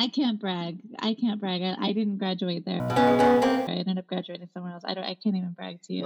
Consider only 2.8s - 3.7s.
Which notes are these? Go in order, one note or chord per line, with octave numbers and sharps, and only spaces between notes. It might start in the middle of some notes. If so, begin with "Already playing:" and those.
Already playing: B1
B2
B3 C#4
G#3
B3 C#4
B1
A#3 C4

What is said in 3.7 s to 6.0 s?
I ended up graduating somewhere else. I don't. I can't even brag to you.